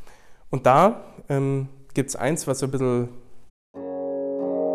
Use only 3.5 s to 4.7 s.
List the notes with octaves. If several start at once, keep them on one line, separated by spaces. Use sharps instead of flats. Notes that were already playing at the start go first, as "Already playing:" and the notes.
F#2 C#3 F#3
F#2 D#3 F#3